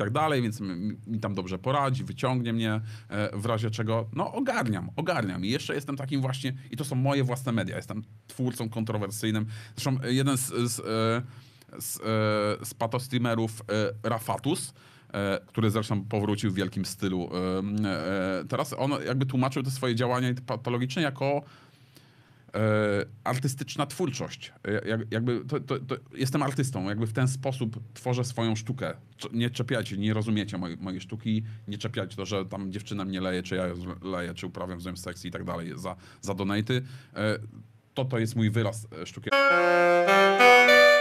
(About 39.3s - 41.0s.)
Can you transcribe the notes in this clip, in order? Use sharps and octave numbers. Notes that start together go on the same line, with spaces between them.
C#4
F3
G3
B3
D5